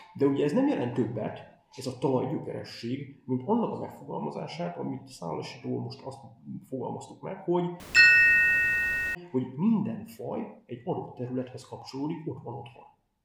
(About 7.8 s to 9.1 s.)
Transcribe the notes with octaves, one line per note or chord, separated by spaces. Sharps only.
F#6 A#6 E7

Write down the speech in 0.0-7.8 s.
De ugye ez nem jelent többet, ez a talajgyökeresség, mint annak a megfogalmazását, amit Szállasitól most azt fogalmaztuk meg, hogy,